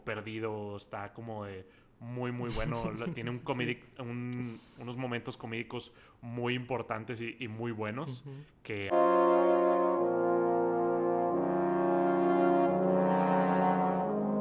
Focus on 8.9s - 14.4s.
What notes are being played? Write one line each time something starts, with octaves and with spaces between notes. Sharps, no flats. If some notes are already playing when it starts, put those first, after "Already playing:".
Already playing: F#3 C#4 F4 C5 D#5
A#2 F3 C4 F4 A#4
F#2 D#3 F#3 C#4 F4
F2 D#3 F#3 C#4
F#2 D#3 G#3 C4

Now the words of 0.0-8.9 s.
perdido, está como de muy, muy bueno. Tiene un, unos momentos comédicos muy importantes y, muy buenos que